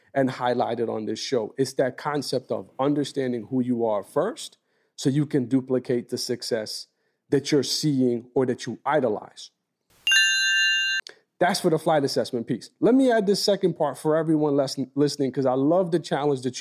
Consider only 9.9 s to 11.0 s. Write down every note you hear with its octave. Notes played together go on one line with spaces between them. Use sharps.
G6 A6 F7